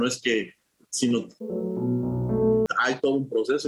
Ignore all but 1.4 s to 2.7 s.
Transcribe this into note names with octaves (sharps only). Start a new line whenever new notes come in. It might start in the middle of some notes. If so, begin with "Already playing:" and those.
Already playing: A3 G#4 B4
F#3
B2
B1
A3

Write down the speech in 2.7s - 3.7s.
hay todo un proceso,